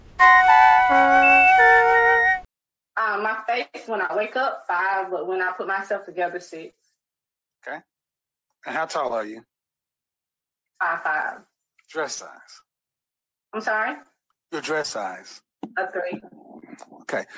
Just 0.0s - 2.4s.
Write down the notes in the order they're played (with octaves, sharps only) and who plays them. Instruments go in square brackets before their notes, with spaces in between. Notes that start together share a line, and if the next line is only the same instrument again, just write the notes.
[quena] F#5 [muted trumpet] C6 [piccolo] A#6
[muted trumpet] A5 [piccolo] B5
[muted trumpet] C#4
[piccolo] E7
[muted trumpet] A#4 [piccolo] A6
[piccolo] A#6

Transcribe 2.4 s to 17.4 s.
Um, my face when I wake up five, but when I put myself together six, Okay. And how tall are you? five five. Dress size. I'm sorry, Your dress size. a three. Okay.